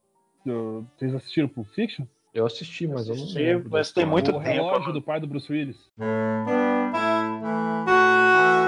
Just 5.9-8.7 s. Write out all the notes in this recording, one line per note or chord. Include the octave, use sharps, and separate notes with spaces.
A2
G3 B3 D4
A2 E4
E3 A3
A2 F#4
E3 A3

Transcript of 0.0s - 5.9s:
Do... Vocês assistiram Pulp Fiction? Eu assisti, mas eu, eu não lembro. Mas tem muito o tempo. O relógio do pai do Bruce Willis.